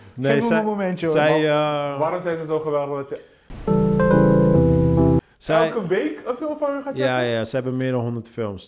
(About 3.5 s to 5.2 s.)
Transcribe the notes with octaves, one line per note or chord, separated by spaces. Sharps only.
C#3 E3 G3 A4
C5
C#3 E3 G3 B4
E2 C3 E3
C3 E3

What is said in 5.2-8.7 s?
zij elke week een film van hun gaat checken? ja, ja, ze hebben meer dan 100 films.